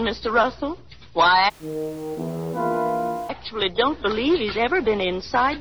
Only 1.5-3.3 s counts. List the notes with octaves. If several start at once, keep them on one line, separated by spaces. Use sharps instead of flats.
D#3
E2
A#1 E3 A#3 F4 B4